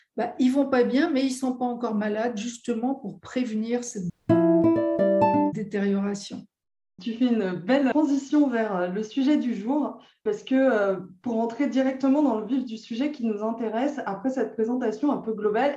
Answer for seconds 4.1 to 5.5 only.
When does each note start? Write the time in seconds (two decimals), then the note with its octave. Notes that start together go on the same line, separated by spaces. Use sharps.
4.29 F3 E4
4.64 E4
4.76 D5
4.99 G3 D5
5.21 A5
5.34 D4